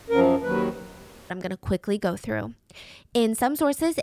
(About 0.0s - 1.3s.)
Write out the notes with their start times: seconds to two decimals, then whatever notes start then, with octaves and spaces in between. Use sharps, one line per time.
0.09 F#2 F3 A#4
0.42 D#2 D#3 F#3 B4